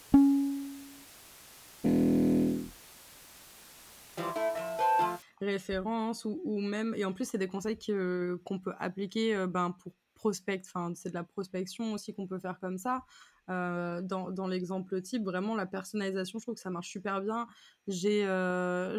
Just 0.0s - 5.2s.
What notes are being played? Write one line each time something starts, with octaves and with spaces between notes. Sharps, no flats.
C#4
E1
E3 F3 G3
A3 E4
F3 G3 E5
B4 C5 G5 A5
F3 A3 F4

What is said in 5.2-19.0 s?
références ou, ou, même. Et en plus, c'est des conseils qu'on peut appliquer euh, ben, pour prospect, enfin c'est de la prospection aussi qu'on peut faire comme ça. Euh, dans, dans l'exemple type, vraiment la personnalisation, je trouve que ça marche super bien. J'ai, euh,